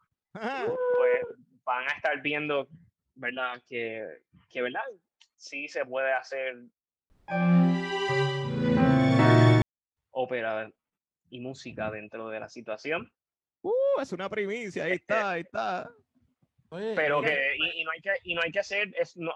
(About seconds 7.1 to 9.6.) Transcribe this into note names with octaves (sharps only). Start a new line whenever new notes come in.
F3 C4 D5 G5 G#5
G4 B5
C#3
E2 A2 B4
A#2 C#3 E3 C4 C#6 A6
D#4 F#4 E5 G#5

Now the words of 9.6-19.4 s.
ópera y música dentro de la situación. Uh, es una primicia, ahí está, ahí está. Oye, pero que y, y no hay que y no hay que hacer es no,